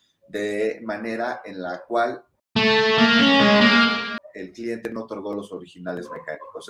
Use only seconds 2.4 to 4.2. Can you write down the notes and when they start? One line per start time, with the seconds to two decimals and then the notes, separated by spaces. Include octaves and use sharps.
2.56 A3
2.98 A#3
3.19 C#4
3.40 G#3
3.61 A#3